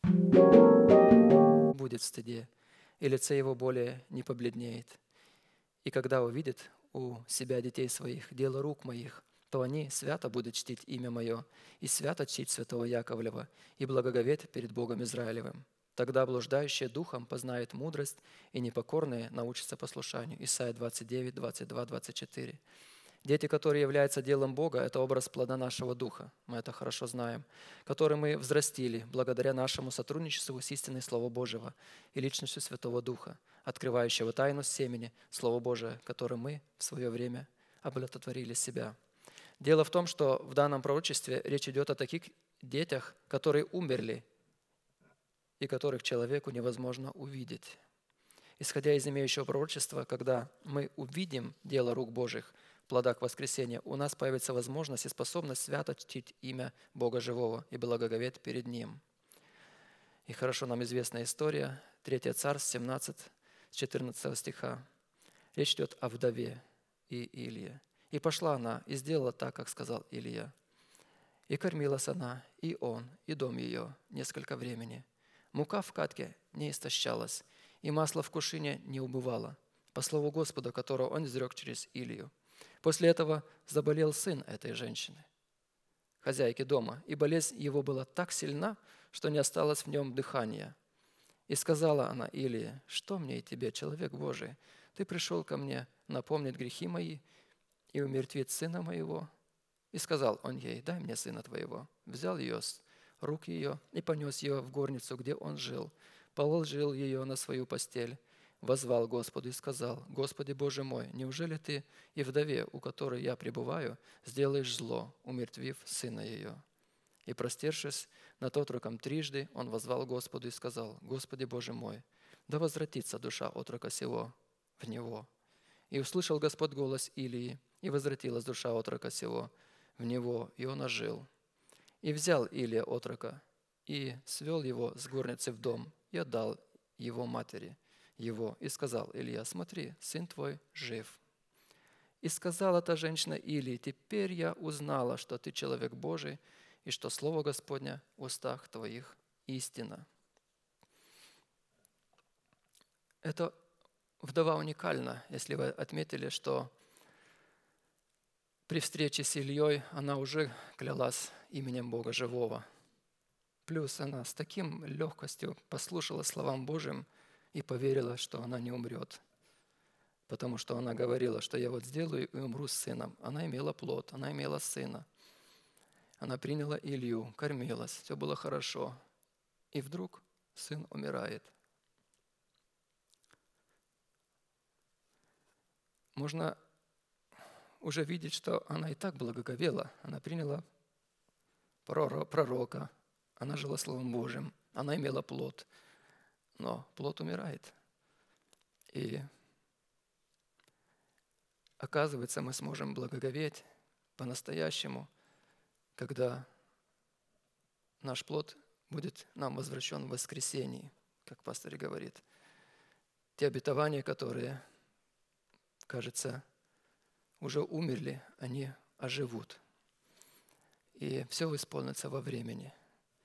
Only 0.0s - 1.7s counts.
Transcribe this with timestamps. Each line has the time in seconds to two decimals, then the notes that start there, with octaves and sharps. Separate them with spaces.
0.04 F3 G3
0.32 C4 C#4 F#4 G4 A#4 C#5
0.52 A3 B3 E4 A4 A#4 C#5
0.89 F#3 G4 D#5
1.09 A#3 A4
1.30 D#3 G4 C#5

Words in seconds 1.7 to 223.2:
будет в стыде, и лице его более не побледнеет. И когда увидит у себя детей своих дело рук моих, то они свято будут чтить имя Мое и свято чтить святого Яковлева и благоговеть перед Богом Израилевым. Тогда блуждающие духом познают мудрость, и непокорные научатся послушанию. Исайя 29, 22, 24. Дети, которые являются делом Бога, это образ плода нашего Духа. Мы это хорошо знаем. Который мы взрастили благодаря нашему сотрудничеству с истинной Слова Божьего и личностью Святого Духа, открывающего тайну семени Слова Божия, которым мы в свое время облетотворили себя. Дело в том, что в данном пророчестве речь идет о таких детях, которые умерли и которых человеку невозможно увидеть. Исходя из имеющего пророчества, когда мы увидим дело рук Божьих– плода к воскресению, у нас появится возможность и способность свято чтить имя Бога Живого и благоговеть перед Ним. И хорошо нам известна история, 3 Царств, 17, 14 стиха. Речь идет о вдове и Илии. «И пошла она, и сделала так, как сказал Илия. И кормилась она, и он, и дом ее несколько времени. Мука в катке не истощалась, и масло в кушине не убывало, по слову Господа, которого он изрек через Илию. После этого заболел сын этой женщины, хозяйки дома, и болезнь его была так сильна, что не осталось в нем дыхания. И сказала она Илии, что мне и тебе, человек Божий, ты пришел ко мне напомнить грехи мои и умертвить сына моего. И сказал он ей, дай мне сына твоего. Взял ее с рук ее и понес ее в горницу, где он жил, положил ее на свою постель возвал Господу и сказал, «Господи Боже мой, неужели Ты и вдове, у которой я пребываю, сделаешь зло, умертвив сына ее?» И простершись над отроком трижды, он возвал Господу и сказал, «Господи Боже мой, да возвратится душа отрока сего в него». И услышал Господь голос Илии, и возвратилась душа отрока сего в него, и он ожил. И взял Илия отрока, и свел его с горницы в дом, и отдал его матери– его и сказал, Илья, смотри, сын твой жив. И сказала та женщина Илии, теперь я узнала, что ты человек Божий, и что Слово Господня в устах твоих истина. Это вдова уникальна, если вы отметили, что при встрече с Ильей она уже клялась именем Бога Живого. Плюс она с таким легкостью послушала словам Божьим– и поверила, что она не умрет. Потому что она говорила, что я вот сделаю и умру с сыном. Она имела плод, она имела сына. Она приняла Илью, кормилась, все было хорошо. И вдруг сын умирает. Можно уже видеть, что она и так благоговела. Она приняла пророка, она жила Словом Божьим, она имела плод– но плод умирает. И оказывается, мы сможем благоговеть по-настоящему, когда наш плод будет нам возвращен в воскресении, как пастор говорит. Те обетования, которые, кажется, уже умерли, они оживут. И все исполнится во времени.